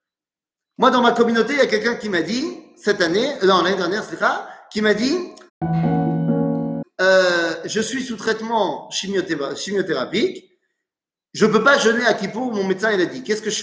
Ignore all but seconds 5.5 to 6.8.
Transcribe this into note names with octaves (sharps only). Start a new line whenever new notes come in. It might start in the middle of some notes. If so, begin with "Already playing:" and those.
E3 F#5
A#3 C#4 F#5
E3
A#3 C#4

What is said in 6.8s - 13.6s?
euh, je suis sous traitement chimiothérapique, je ne peux pas jeûner à Kippour, mon médecin, il a dit, qu'est-ce que je